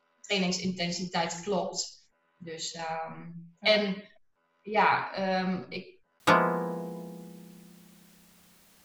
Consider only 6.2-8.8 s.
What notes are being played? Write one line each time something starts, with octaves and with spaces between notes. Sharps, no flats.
F3 G#3 A#3 B3 E4